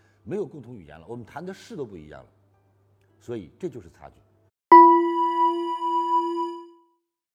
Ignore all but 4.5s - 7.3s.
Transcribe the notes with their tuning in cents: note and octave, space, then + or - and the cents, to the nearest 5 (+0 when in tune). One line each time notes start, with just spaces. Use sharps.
F4 -40 B5 -10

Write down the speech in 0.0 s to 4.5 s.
没有共同语言了，我们谈的事都不一样了。所以这就是差距。